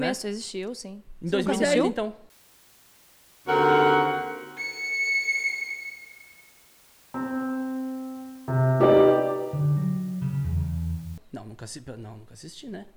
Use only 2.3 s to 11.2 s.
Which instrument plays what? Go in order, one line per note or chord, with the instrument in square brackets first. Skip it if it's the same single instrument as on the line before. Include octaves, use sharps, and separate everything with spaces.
[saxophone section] D#2 D3 C4 F#4 A#4 F#5
[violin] C#7
[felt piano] C4
C3
D#4 G4 B4 D5 D#5
[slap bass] D3
F#3
C#3
E2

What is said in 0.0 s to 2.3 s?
começo, existiu, sim. Em Você nunca 2010, assistiu? então.